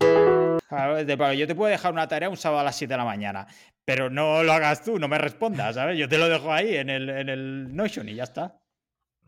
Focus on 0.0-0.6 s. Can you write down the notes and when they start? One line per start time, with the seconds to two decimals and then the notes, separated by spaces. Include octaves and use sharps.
0.01 E3 G#4
0.16 G#4
0.27 F#4